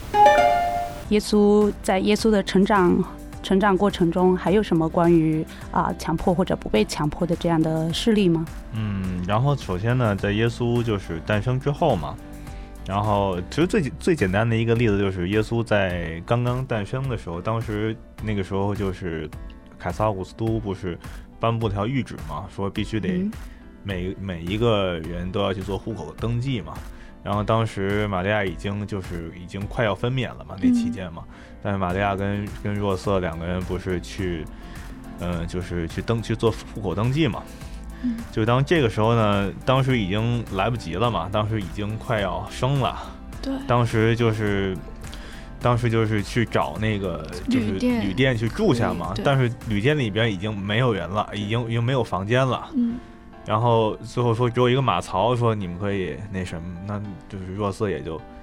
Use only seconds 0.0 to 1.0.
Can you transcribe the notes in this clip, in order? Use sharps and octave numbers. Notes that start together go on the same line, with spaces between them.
G#4
D5
F5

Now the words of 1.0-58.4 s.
耶稣在耶稣的成长成长过程中，还有什么关于啊、呃、强迫或者不被强迫的这样的事例吗？嗯，然后首先呢，在耶稣就是诞生之后嘛。然后，其实最最简单的一个例子就是耶稣在刚刚诞生的时候，当时那个时候就是凯撒奥古斯都不是颁布条谕旨嘛，说必须得每每一个人都要去做户口登记嘛。然后当时玛利亚已经就是已经快要分娩了嘛，那期间嘛，但是玛利亚跟跟若瑟两个人不是去，嗯，就是去登去做户口登记嘛。就当这个时候呢，当时已经来不及了嘛，当时已经快要生了。对。当时就是。当时就是去找那个就是旅店去住下嘛，但是旅店里边已经没有人了，已经已经没有房间了。嗯，然后最后说只有一个马槽，说你们可以那什么，那就是若瑟也就